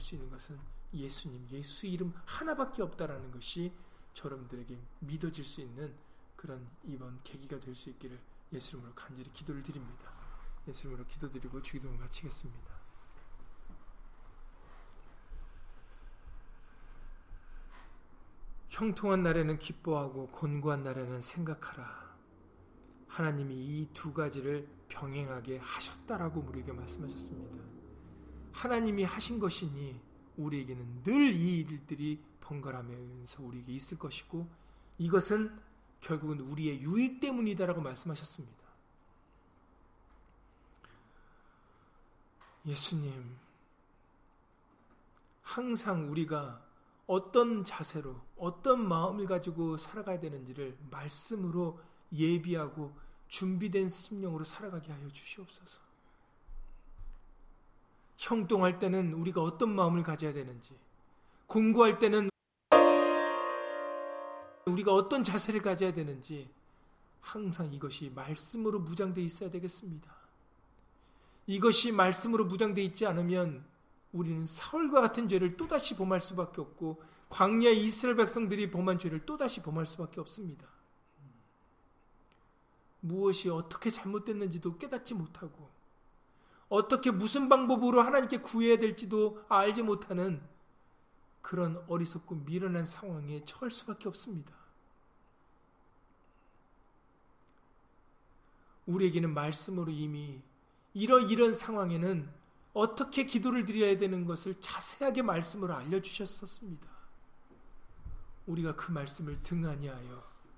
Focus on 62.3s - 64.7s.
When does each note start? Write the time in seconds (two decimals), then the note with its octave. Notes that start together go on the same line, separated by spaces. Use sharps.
62.72 D4 F4 A#4 C5 C#5 D#5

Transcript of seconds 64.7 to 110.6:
우리가 어떤 자세를 가져야 되는지, 항상 이것이 말씀으로 무장되어 있어야 되겠습니다. 이것이 말씀으로 무장되어 있지 않으면 우리는 사울과 같은 죄를 또다시 범할 수밖에 없고 광야 이스라엘 백성들이 범한 죄를 또다시 범할 수밖에 없습니다. 무엇이 어떻게 잘못됐는지도 깨닫지 못하고 어떻게 무슨 방법으로 하나님께 구해야 될지도 알지 못하는 그런 어리석고 미련한 상황에 처할 수밖에 없습니다. 우리에게는 말씀으로 이미 이런 이런 상황에는 어떻게 기도를 드려야 되는 것을 자세하게 말씀으로 알려주셨었습니다. 우리가 그 말씀을 등하니하여